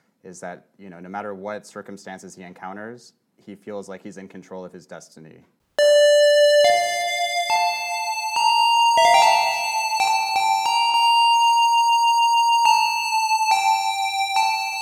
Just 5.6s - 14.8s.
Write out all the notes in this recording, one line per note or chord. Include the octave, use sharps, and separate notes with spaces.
D5
F5
A5
A#5
E5
F5
G5
A5
G5
A5
G5
A#5
A#5
A5
G5
A5